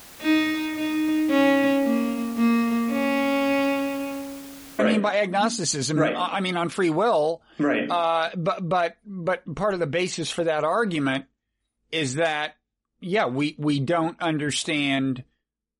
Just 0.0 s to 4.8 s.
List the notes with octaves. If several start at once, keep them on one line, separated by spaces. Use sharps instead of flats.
D#4
D#4
C#4
A#3
A#3
C#4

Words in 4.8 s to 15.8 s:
right. I mean by agnosticism. Right. I mean on free will. Right. Uh, but but but part of the basis for that argument is that yeah, we, we don't understand